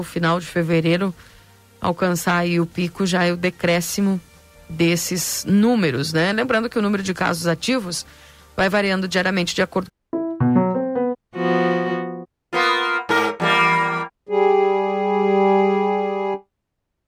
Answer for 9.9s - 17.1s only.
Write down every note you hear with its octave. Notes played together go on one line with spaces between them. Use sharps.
E4
B2
F#3
C4
B3
F3 B3 F#4
A#3 B3 F4
G#2 A#4
E2 G3 A#3
G3 G#4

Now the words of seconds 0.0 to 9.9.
final de fevereiro alcançar aí o pico já é o decréscimo desses números, né? Lembrando que o número de casos ativos vai variando diariamente de acordo